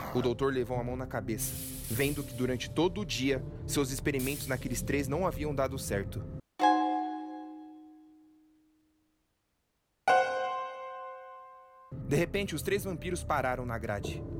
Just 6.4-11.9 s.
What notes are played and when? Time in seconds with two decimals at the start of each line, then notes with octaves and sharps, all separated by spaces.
6.59 D#4 F#4 C5 F#5 G#5
10.08 C5 F#5